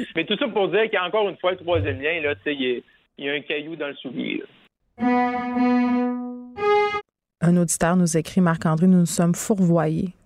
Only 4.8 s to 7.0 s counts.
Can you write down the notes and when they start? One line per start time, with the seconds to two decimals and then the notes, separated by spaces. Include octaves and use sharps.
5.02 B3
5.55 B3
6.61 G#4